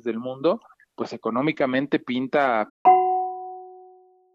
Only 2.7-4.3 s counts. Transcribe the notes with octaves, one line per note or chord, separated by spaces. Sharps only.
F#4 F#5 B5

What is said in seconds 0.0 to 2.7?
del mundo, pues económicamente pinta,